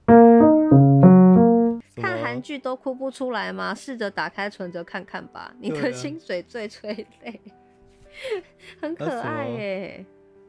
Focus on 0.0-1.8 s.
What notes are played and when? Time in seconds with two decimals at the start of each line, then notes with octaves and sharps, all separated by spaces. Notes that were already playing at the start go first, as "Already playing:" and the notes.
0.08 A#3
0.40 D#4
0.71 C#3
1.03 F#3
1.36 A#3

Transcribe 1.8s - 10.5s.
看韩剧都哭不出来吗？试着打开存折看看吧，你的薪水最催泪，很可爱耶。